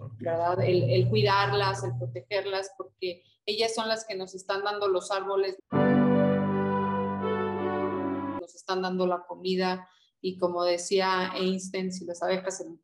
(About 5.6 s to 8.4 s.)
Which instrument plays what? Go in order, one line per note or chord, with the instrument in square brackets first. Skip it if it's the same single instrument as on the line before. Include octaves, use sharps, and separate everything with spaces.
[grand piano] G2 D3 G3 B3 [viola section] B4 D5
[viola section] B4 D5
G4 B4
F#4 A4
D4 F#4
C#4 E4